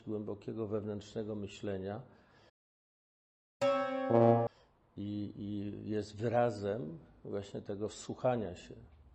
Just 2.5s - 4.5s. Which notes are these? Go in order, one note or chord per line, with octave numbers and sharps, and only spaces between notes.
C4 C#5
A#2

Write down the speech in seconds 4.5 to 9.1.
i, i jest wyrazem właśnie tego wsłuchania się